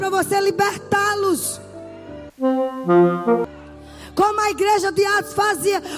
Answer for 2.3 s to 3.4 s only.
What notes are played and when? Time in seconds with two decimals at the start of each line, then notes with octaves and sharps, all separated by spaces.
2.41 C4
2.86 F3
3.27 A#3